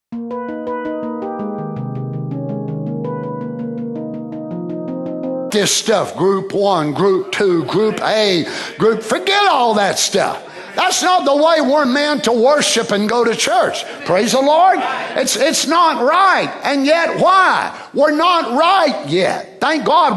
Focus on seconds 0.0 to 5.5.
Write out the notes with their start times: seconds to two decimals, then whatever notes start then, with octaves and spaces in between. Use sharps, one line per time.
0.12 A#3
0.31 B4
0.49 D#4
0.67 B4
0.85 D#4
1.03 A#3
1.22 G4
1.39 G#3
1.58 D#3
1.76 C3
1.95 C3
2.13 D#3
2.31 C#4
2.49 G#3
2.68 D#3
2.87 A#3
3.05 B4
3.23 B4
3.41 A#3
3.59 A#3
3.78 A#3
3.96 D#4
4.14 A#3
4.32 D#4
4.51 F3
4.70 D#4
4.88 C4
5.06 D#4
5.23 C4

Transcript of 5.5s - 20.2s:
this stuff. Group one, group two, group A, group. Forget all that stuff. That's not the way we're meant to worship and go to church. Praise the Lord. It's, it's not right. And yet, why? We're not right yet. Thank God